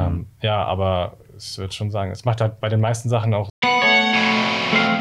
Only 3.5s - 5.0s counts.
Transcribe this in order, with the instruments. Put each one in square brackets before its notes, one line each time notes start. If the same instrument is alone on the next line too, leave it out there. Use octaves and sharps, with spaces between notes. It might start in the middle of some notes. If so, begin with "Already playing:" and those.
[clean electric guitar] B3 [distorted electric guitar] F#5
[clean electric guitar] A3 C#5
[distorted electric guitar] F2 B2
[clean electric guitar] A3 C4 F5